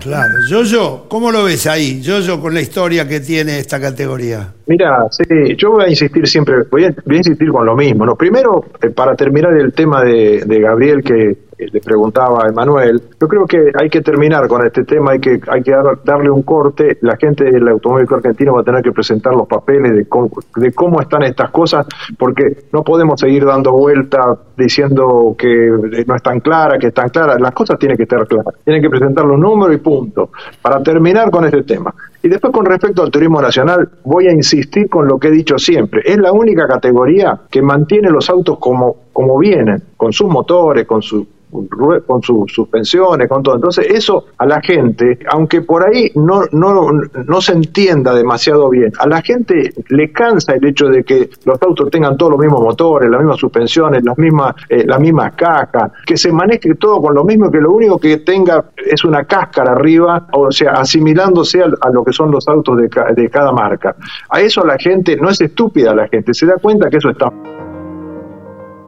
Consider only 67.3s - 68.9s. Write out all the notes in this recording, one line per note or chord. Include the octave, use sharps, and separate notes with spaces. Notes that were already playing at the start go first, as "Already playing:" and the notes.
Already playing: G#2 D#3 D#5
A#4
F2 D#3 C5
C5
A#4
D5
G2 D#3 C5
A#4
C5
C5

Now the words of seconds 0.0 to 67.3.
Claro. Yo-Yo, ¿cómo lo ves ahí? Yo-Yo con la historia que tiene esta categoría. Mira, sí, yo voy a insistir siempre, voy a, voy a insistir con lo mismo. ¿no? Primero, eh, para terminar el tema de, de Gabriel que le preguntaba a Emanuel, yo creo que hay que terminar con este tema, hay que, hay que dar- darle un corte. La gente del automóvil argentino va a tener que presentar los papeles de cómo, de cómo están estas cosas, porque no podemos seguir dando vuelta diciendo que no están claras, que están claras. Las cosas tienen que estar claras. Tienen que presentar los números y punto. Para terminar con este tema. Y después con respecto al turismo nacional, voy a insistir con lo que he dicho siempre. Es la única categoría que mantiene los autos como, como vienen, con sus motores, con su con sus suspensiones, con todo. Entonces, eso a la gente, aunque por ahí no, no, no se entienda demasiado bien, a la gente le cansa el hecho de que los autos tengan todos los mismos motores, las mismas suspensiones, las mismas, eh, las mismas cajas, que se maneje todo con lo mismo, que lo único que tenga es una cáscara arriba, o sea, asimilándose a, lo que son los autos de, de cada marca. A eso la gente, no es estúpida la gente, se da cuenta que eso está